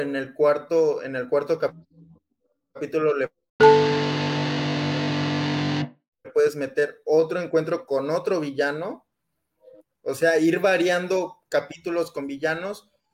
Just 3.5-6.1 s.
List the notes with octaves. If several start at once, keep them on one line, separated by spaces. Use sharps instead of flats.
D3 B3 A4 A5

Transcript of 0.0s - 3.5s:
En el cuarto, en el cuarto cap- capítulo le